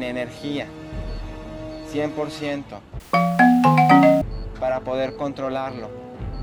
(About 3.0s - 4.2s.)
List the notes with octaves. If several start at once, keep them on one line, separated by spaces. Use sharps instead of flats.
F3 F5
B3 F#5
D#3 G#5
F#5
F#3 C#4 F#5
D#5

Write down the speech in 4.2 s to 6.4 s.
para poder controlarlo